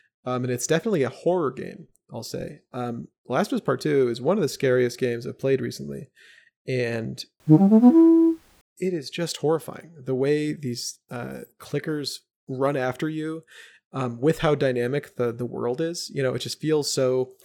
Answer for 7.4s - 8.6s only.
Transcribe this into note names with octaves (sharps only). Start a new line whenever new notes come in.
D#3
G3
A3
B3
E4